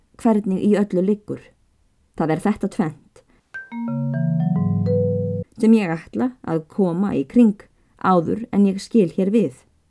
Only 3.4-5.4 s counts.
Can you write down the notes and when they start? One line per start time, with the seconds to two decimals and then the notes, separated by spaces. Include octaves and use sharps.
3.54 G6
3.72 A#3
3.88 C#3
4.14 E3
4.40 F#3
4.56 G#2
4.86 B4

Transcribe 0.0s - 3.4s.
hvernig í öllu liggur. Það er þetta tvent